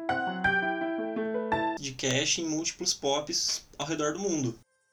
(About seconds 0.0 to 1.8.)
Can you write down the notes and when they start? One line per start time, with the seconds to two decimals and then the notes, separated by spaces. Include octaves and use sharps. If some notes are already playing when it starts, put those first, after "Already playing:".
Already playing: E4
0.09 C4 F#5 F#6
0.27 F#3
0.44 G4 G5 G6
0.62 E4
0.81 E4
0.98 A3
1.16 A3
1.34 B4
1.52 E4 A5 A6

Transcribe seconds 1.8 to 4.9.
de cache em múltiplos POPs ao redor do mundo.